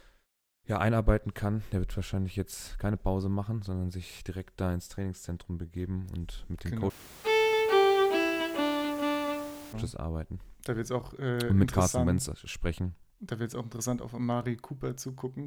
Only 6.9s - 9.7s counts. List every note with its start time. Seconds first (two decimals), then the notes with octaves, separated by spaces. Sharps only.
7.25 A4
7.69 G4
8.12 E4
8.55 D4
8.99 D4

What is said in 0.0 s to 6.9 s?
ja, einarbeiten kann. Der wird wahrscheinlich jetzt keine Pause machen, sondern sich direkt da ins Trainingszentrum begeben und mit den genau.